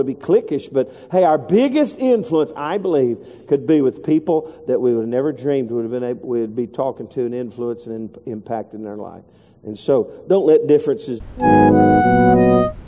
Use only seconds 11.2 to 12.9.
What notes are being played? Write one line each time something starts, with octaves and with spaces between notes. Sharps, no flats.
G#2 D#3 F#3 B3 G#5
F#5
A#2 F#3 B3
D#5